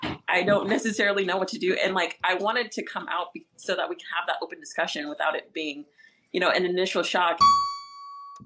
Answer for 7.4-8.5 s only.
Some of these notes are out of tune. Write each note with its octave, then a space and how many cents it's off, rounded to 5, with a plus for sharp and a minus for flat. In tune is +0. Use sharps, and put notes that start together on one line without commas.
C#6 +30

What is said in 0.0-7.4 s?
I don't necessarily know what to do. And like, I wanted to come out be- so that we can have that open discussion without it being, you know, an initial shock.